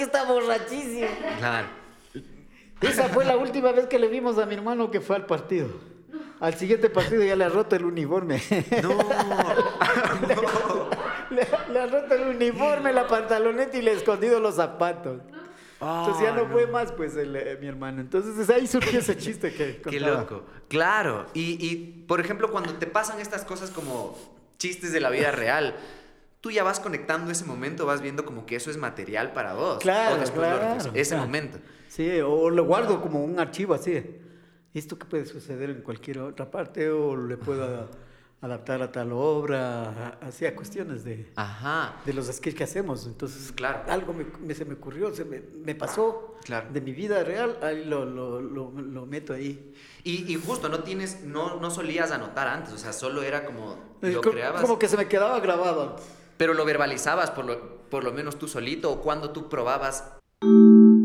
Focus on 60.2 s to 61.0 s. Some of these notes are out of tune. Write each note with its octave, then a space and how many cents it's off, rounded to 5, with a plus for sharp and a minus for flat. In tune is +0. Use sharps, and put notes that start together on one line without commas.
A3 +0 E4 -20 G4 +0